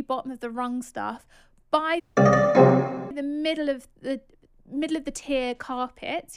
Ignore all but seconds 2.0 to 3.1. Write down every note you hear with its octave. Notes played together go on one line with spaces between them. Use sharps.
C2 D5
D#5
D5
C3 F#3 C4 D#4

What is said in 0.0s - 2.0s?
bottom of the rung stuff buy